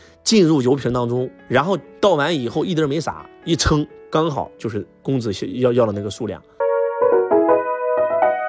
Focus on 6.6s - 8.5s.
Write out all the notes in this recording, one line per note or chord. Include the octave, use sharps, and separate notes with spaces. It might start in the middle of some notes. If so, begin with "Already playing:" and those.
Already playing: A#4 C#5
B4
F#4 A#4
E4 G#4
B4 D#5
D#5
E5
D#5 F#5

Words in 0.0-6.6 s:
进入油瓶当中，然后倒完以后一滴没洒，一称刚好就是公子要要的那个数量。